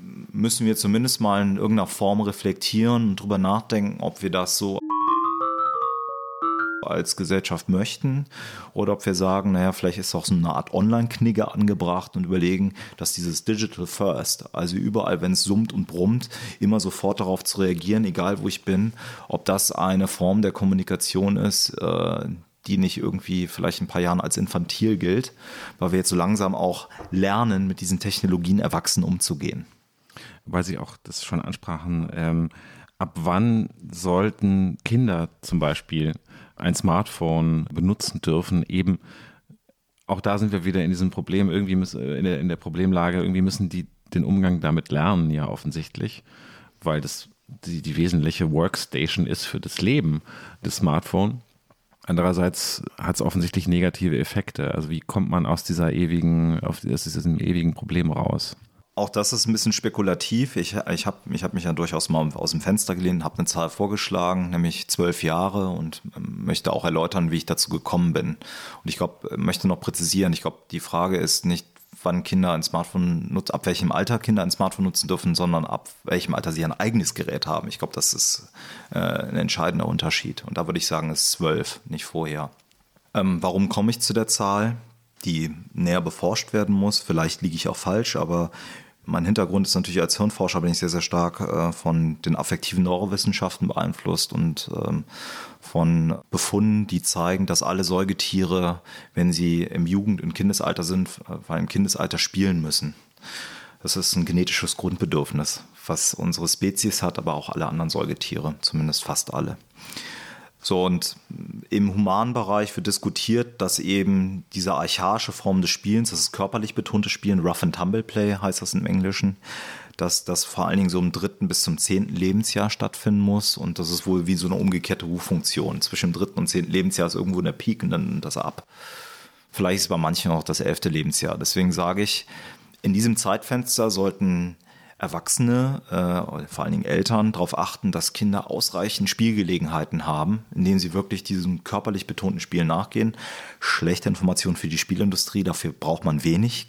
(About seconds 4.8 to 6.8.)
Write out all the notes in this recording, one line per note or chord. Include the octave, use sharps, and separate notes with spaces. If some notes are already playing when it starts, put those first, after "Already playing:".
Already playing: D#4
B5 C#6
C#6
E4 C6 D6
C#6 D#6
C5 D6 E6
E6
D#6
A#4 D6
C#6 D#6
C#5
E4 D6 E6
F6 G6